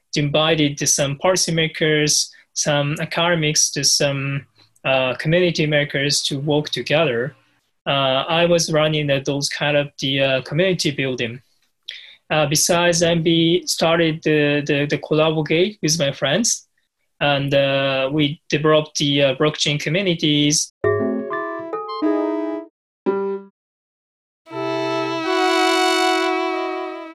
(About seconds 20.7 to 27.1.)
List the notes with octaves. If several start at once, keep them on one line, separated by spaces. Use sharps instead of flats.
G#2 F#4 G#4 C#5 E5
A3 C4
E4 C6 D6 A6
A4 G#5
C6
D#4 E4 G#4
G3
C3 E4 A4
F#4 F#5
D#5